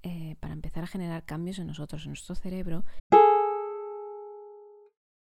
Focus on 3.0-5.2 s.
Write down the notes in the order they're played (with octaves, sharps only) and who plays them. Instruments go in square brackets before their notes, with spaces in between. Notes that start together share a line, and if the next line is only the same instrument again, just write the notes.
[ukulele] G#4 A4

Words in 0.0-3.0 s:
para empezar a generar cambios en nosotros, en nuestro cerebro,